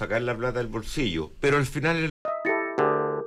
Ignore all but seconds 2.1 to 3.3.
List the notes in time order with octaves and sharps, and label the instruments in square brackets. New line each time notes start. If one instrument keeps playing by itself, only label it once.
[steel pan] D#5 E5
[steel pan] E4 G4 A4 [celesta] A6 A#6 C#7
[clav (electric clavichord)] D2 D3 [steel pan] G4 G#4 [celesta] A#4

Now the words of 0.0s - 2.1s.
sacar la plata del bolsillo, pero al final es